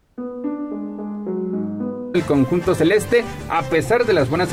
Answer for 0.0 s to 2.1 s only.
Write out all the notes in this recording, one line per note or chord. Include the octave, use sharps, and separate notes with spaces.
B3
D4
G#3
G#3
F#3
G#2
B3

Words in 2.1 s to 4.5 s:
el conjunto celeste a pesar de las buenas